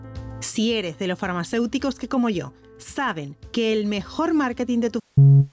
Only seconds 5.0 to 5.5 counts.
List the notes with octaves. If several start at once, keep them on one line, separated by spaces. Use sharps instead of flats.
C#3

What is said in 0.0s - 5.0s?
Si eres de los farmacéuticos que como yo saben que el mejor marketing de tu